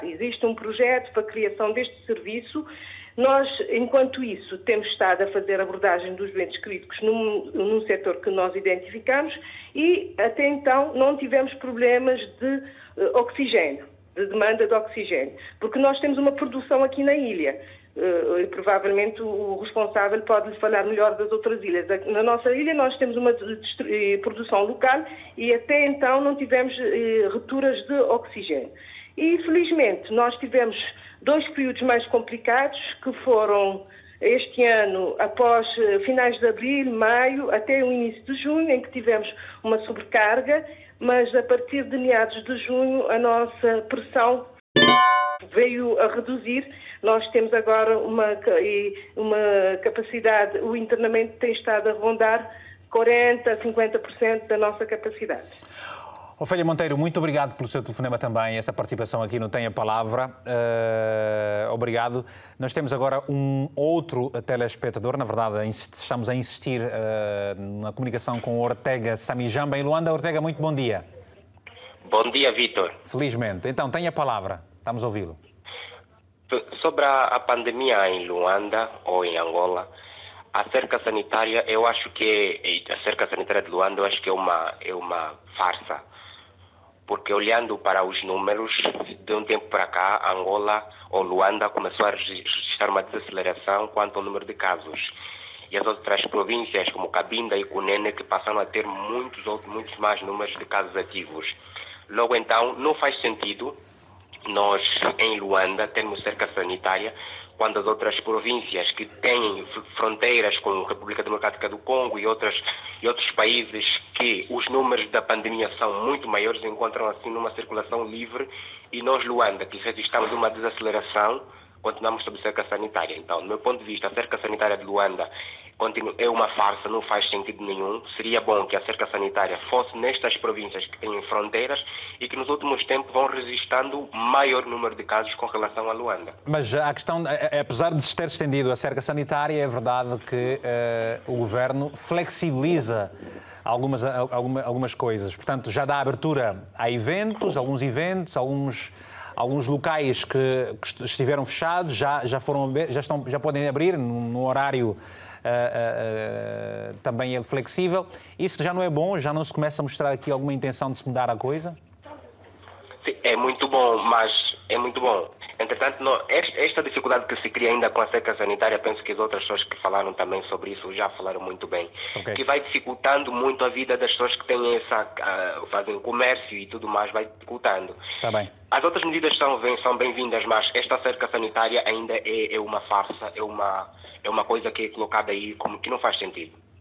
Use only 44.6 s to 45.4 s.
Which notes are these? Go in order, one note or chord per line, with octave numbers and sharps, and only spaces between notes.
D5
C6
F#5